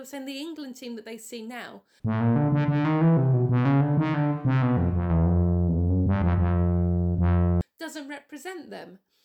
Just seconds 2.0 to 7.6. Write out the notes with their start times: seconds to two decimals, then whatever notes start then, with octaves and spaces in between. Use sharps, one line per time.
2.05 A2
2.20 A#2
2.36 D3
2.52 D3
2.68 D3
2.85 D#3
3.01 E3
3.17 C3
3.34 B2
3.49 B2
3.65 C#3
3.81 D3
3.97 D#3
4.14 D3
4.45 C3
4.62 B2
4.77 F2
4.93 F2
5.10 E2
5.26 F2
5.68 E2
5.78 F2
5.90 F#2
6.06 G2
6.22 F2
6.38 F2
7.18 F2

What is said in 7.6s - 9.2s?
doesn't represent them.